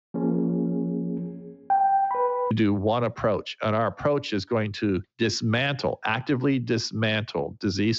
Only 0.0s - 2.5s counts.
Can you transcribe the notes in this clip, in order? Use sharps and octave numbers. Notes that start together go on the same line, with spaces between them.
F3 A#3 C#4 G#4
G5
B4 B5